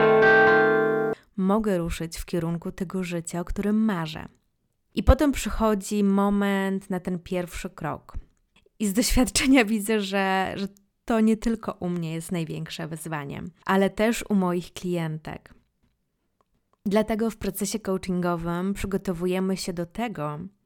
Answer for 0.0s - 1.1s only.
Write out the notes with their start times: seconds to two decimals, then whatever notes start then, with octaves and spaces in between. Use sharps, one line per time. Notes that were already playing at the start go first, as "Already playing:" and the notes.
Already playing: D#3 A3 C4 F4
0.22 G4
0.47 F4